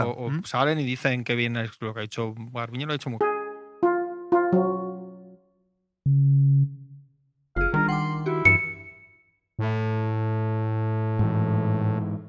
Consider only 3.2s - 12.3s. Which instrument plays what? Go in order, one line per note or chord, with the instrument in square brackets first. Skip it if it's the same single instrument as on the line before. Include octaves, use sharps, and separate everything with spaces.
[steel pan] G#4
F4
F4
F#3
[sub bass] C#3
[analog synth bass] F#1 [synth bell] F4 G#4 [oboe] F5
[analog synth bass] D#3 [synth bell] G3 D4 [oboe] A#4
[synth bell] F#5 G5 D6 [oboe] C6
[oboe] E4 [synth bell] F#4 G4
[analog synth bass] G2 [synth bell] E3 E7 [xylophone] C#7
[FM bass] A2
[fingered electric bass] G#2 E3